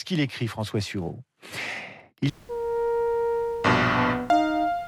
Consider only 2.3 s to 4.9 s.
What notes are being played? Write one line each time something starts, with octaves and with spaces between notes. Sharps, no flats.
A#4
A#1 G2 B2
B3
D#4 F5